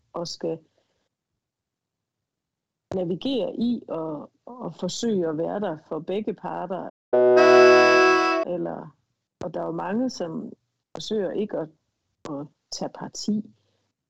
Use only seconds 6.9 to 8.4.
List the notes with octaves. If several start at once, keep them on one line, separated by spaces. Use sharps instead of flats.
B2
E4 F#4